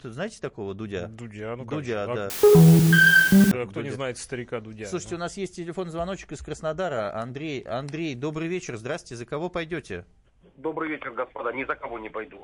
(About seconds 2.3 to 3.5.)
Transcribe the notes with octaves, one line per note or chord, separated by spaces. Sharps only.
G#4
E3
G6
G3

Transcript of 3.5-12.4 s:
да, А кто не Дудя. знает старика Дудя? Слушайте, у нас есть телефон звоночек из Краснодара. Андрей, Андрей, добрый вечер. Здрасте. За кого пойдете? Добрый вечер, господа. Ни за кого не пойду.